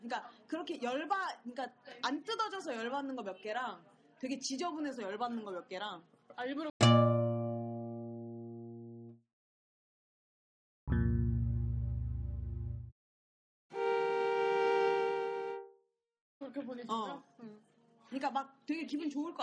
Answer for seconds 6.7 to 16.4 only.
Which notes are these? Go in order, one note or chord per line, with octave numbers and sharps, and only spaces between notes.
A#2 D5
C2 F2 A#2
G4 A#4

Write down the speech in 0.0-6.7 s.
그러니까 그렇게 열받 그러니까 안 뜯어져서 열받는 거몇 개랑 되게 지저분해서 열받는 거몇 개랑 아, 일부러